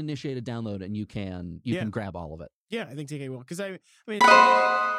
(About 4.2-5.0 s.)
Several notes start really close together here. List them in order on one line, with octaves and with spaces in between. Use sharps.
B5 F#5 D#5 C5